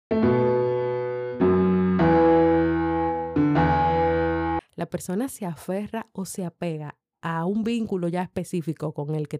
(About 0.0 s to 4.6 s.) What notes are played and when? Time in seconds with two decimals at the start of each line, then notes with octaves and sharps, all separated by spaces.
0.11 A3
0.22 B2 B3
1.40 F#2 F#3
1.99 E2 E3
3.36 D3
3.55 E2 E3